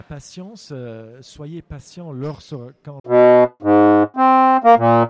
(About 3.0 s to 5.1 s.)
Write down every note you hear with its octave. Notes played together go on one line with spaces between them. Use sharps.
B2
G#2
C4
A#3
A#2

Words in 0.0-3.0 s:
patience, euh, soyez patient quand